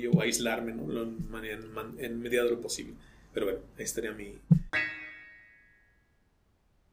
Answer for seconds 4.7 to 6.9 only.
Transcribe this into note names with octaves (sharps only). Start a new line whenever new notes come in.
G#6 A#6 B6 C#7 D#7 E7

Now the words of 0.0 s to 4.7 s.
ello o aislarme, ¿no? En, en medida de lo posible. Pero bueno, ahí estaría mi,